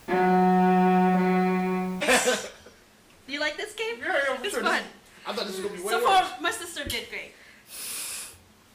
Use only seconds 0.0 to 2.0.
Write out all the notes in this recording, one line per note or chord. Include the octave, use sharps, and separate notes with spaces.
F#3
F#3